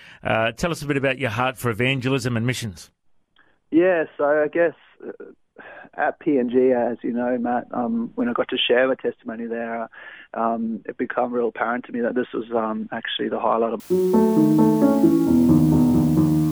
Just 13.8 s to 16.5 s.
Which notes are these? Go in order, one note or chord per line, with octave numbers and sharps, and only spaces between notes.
F#3
A3
D#3
A3
C#4
E3
E1
D#2
E1
D#2
D#2